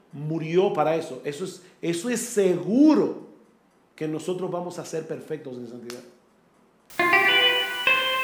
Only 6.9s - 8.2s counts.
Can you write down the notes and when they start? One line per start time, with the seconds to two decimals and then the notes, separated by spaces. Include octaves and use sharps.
6.99 F4
7.13 G4
7.28 B4
7.87 C5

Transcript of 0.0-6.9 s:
murió para eso. Eso es, eso es seguro que nosotros vamos a ser perfectos en santidad.